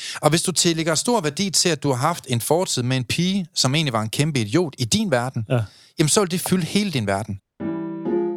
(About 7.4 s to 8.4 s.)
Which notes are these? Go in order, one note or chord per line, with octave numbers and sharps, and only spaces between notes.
E3 G3
F3 G#3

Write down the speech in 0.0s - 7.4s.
Og hvis du tillægger stor værdi til, at du har haft en fortid med en pige, som egentlig var en kæmpe idiot i din verden, Ja. jamen så vil det fylde hele din verden.